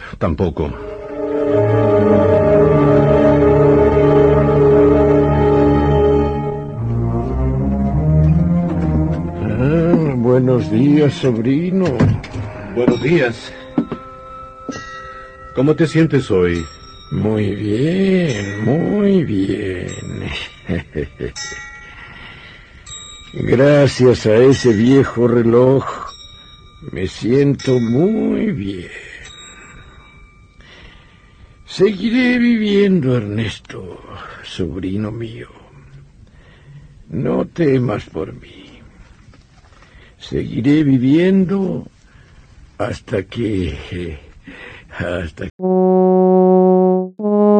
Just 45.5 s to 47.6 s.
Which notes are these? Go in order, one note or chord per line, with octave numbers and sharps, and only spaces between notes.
F#3
G#3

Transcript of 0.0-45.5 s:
Tampoco. Ah, buenos días, sobrino. Buenos días. ¿Cómo te sientes hoy? Muy bien, muy bien. Gracias a ese viejo reloj me siento muy bien. Seguiré viviendo, Ernesto, sobrino mío. No temas por mí. Seguiré viviendo hasta que... hasta